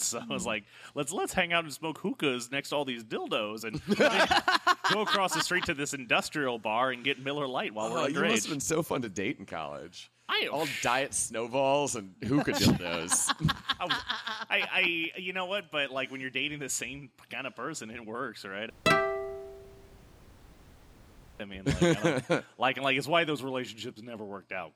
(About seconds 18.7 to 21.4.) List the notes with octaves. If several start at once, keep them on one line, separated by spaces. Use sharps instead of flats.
G4 E5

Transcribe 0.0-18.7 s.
So I was hmm. like, let's let's hang out and smoke hookahs next to all these dildos and go across the street to this industrial bar and get Miller Light while Oh, we're you must have been so fun to date in college. I- all diet snowballs and hookah dildos. I, was- I, I, you know what? But like when you're dating the same kind of person, it works, right?